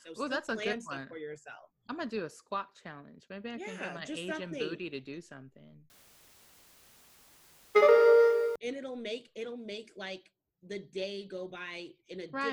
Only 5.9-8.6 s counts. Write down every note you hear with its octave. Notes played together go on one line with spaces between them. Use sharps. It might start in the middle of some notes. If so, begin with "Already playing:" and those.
G#4
D5
A#4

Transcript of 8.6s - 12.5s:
And it'll make it'll make like the day go by in a Right.